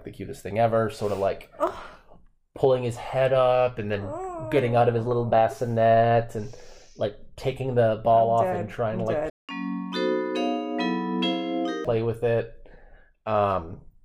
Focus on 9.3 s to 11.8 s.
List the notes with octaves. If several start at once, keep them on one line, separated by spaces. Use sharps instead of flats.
F#3 A#3 C#4
B3 D#4 F#4 A4 C5
B3 D#4 G#4 C#5 F5
F#3 B3 E4 A4
C4 E4 G#4 C5 F5
D#4 G4 A#4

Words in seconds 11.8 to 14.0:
play with it. Um,